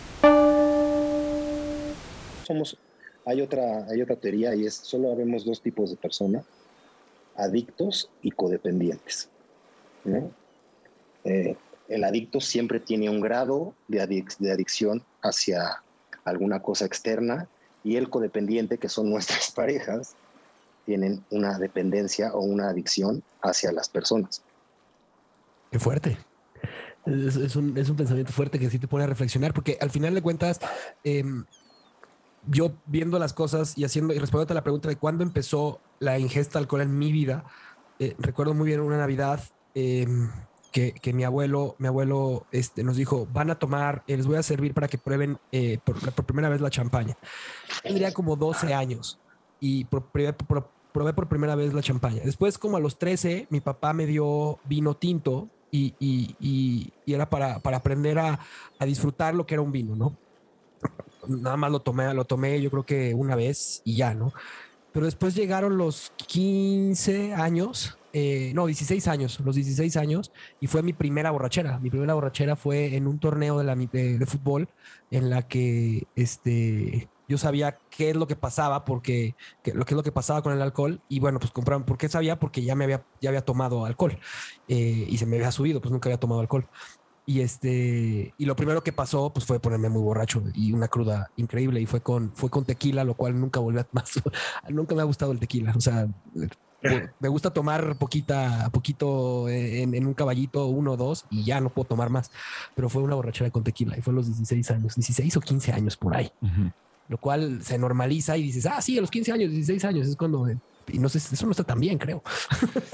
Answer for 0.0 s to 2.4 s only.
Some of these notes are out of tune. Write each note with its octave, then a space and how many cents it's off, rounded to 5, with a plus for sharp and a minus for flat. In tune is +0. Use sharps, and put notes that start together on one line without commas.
D4 +25 D5 +0 G#5 +0